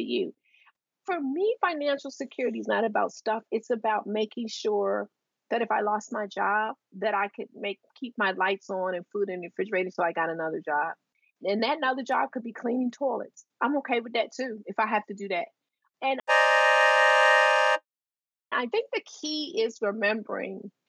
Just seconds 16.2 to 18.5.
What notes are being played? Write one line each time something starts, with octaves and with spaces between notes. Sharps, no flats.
C5 D5 D#5 G#5 A#5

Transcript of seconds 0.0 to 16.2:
you. For me, financial security is not about stuff. It's about making sure that if I lost my job, that I could make keep my lights on and food in the refrigerator so I got another job. And that another job could be cleaning toilets. I'm okay with that too if I have to do that. And